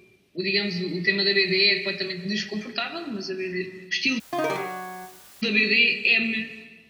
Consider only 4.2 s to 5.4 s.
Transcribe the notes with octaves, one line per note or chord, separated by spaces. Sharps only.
F4
D#4
A#4
G3
F#3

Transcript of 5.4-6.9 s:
da BD é-me